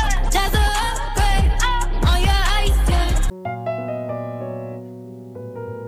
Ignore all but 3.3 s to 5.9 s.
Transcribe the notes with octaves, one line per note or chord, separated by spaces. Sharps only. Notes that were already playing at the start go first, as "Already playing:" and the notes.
Already playing: F#3
A#2 F5
E5
B3
D#5
A#2 D5
F#3 C#5
B3
G3
A2 B4
A#4
A2